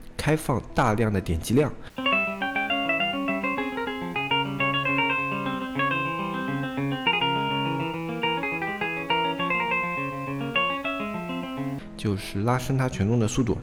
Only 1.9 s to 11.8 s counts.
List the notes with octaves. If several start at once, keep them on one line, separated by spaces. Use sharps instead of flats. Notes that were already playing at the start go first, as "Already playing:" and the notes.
C4
C#5
G3 E5
G3
C#4 G5
G#3 G5
C#4 F5
E3 E5
G3 F5
C#4
G3 E5
C#4 C5
C4 G#4
C4
A#4
C4 G#4
F3
C#3 G#4
C#3 A#4
G3
C#3 C#5
C#4 C#5
C#3 C5
C#3 A#4
C5
C#3
G3
C4
C4
C#3 C#5
E3 C5
E3
G3
C4
C#3
C4
C#3
C4
F3 A#4
G#4
C#3 A#4
G#3
C#3
E3
E3
E3
A#3
E3 A#4
C#4
G#4
E3
G4
G#3
E3 G#4
C#4
E3 A#4
C#4
F3 C#5
A#3 C5
A#4
F3 C5
F3
C#3
C#3
C#3
A#3
F3 C#5
C#4
C#4 E5
G#3
F3
C4
C4
C#3